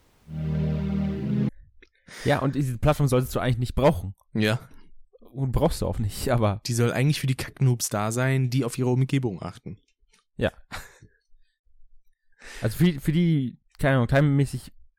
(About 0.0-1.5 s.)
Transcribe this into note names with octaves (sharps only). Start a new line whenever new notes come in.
D#2 D#3 G3
C3 E3 G#3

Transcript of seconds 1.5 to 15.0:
Ja, und diese Plattform solltest du eigentlich nicht brauchen. Ja. Und brauchst du auch nicht, aber Die soll eigentlich für die Kacknoobs da sein, die auf ihre Umgebung achten. also für, für die, keine Ahnung, timemäßig